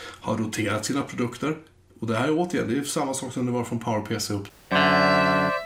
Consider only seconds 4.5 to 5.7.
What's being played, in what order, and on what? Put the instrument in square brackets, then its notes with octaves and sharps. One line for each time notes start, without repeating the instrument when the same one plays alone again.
[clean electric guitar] F#2 D3 [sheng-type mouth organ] C5 D5 [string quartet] E5